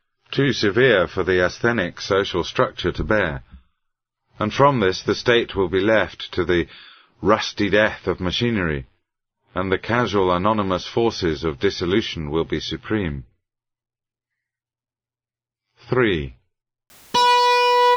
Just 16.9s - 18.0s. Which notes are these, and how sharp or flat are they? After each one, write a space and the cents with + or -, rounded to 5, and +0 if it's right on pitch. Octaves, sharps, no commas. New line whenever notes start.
B4 -15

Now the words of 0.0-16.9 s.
too severe for the asthenic social structure to bear. And from this the state will be left to the rusty death of machinery, and the casual anonymous forces of dissolution will be supreme. 3.